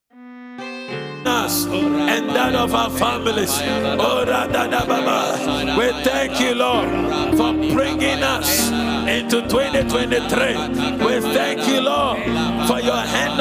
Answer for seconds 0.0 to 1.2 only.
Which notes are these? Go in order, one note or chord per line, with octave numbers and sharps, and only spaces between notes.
B3
G4 C5
D3 F#3 G#3